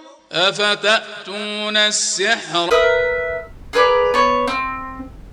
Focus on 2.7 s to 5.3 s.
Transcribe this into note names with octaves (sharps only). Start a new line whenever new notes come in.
A#4 B4 E5 D#6
G#4 A#4 B4 D5
B3 C#5
C4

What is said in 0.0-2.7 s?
أفتأتون السحر